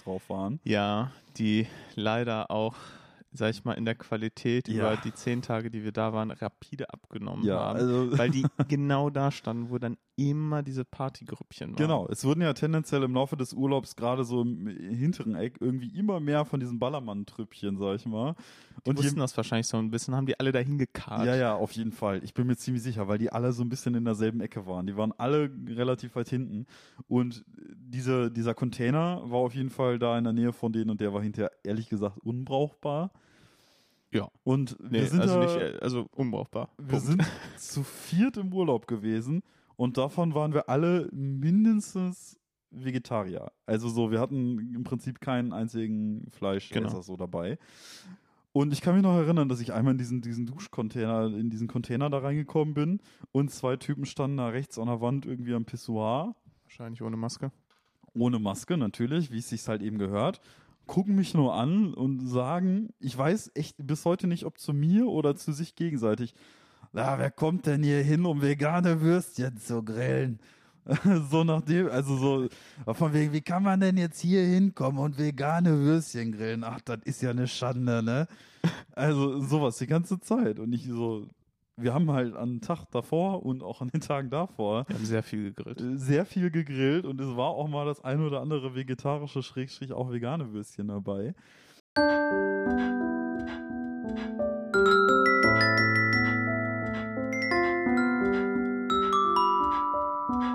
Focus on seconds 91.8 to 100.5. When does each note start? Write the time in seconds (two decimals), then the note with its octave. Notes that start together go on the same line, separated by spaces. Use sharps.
91.96 D4 G6
92.31 G3
92.66 B3
93.01 E4
93.35 E4
93.70 B3
94.04 A3
94.39 D5
94.74 G3 F6
94.86 E6
94.91 F6
95.08 C4 E6
95.26 B6
95.43 A2 B6
95.61 A6
95.78 A2 B6
95.96 B6
96.13 B3 B6
96.47 E5
96.82 A3
97.17 C4
97.33 C7
97.42 B6
97.51 F4 A6
97.86 B3
97.97 F6
98.21 G3
98.55 B3
98.90 G3 E6
99.13 D6
99.25 F4
99.36 B5
99.59 D4
99.94 D5
100.29 B3